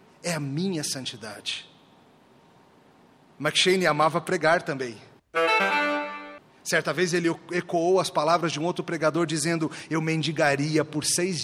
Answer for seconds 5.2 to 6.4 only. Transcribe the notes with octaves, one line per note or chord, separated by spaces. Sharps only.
E3
A4
G3
D4